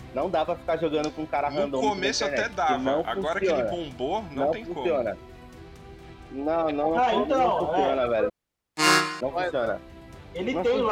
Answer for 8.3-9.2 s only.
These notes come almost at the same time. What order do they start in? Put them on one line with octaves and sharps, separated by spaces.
D#3 F4 F#3